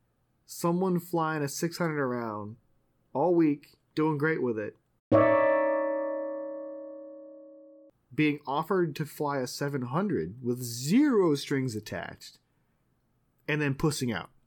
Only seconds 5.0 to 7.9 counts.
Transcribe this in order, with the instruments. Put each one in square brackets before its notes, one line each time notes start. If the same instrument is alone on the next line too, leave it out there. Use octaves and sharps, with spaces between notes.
[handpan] D#4 C#5 D5 E5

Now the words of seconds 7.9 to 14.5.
being offered to fly a 700 with zero strings attached, and then pussing out